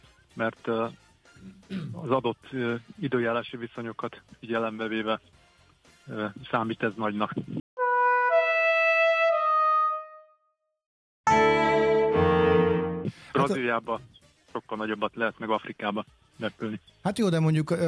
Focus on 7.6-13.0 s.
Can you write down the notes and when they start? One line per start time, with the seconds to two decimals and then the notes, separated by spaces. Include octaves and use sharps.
7.79 B4
8.31 E5
9.31 D#5
11.27 D2 E4 A4
12.10 F2 D#3 A#3